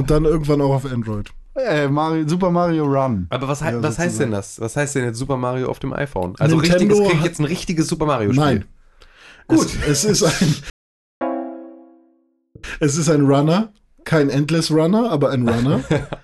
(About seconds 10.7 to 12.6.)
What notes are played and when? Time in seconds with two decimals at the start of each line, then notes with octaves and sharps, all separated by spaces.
11.21 C4 E4 C#5 F5 G#5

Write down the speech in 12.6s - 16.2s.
es ist ein Runner. Kein Endless Runner, aber ein Runner.